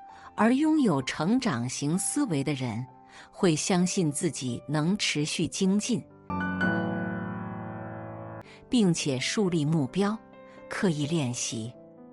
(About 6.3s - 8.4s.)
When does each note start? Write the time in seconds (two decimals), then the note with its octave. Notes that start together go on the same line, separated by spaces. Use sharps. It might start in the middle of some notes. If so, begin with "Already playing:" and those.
Already playing: F#1 F#2 E3 A5 D6
6.40 F#6
6.61 B1 A2 E3 F#6